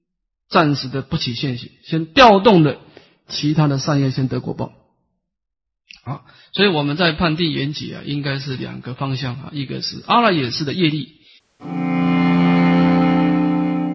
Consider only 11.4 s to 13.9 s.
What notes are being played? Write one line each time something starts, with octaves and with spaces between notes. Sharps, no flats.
D3 F3 C4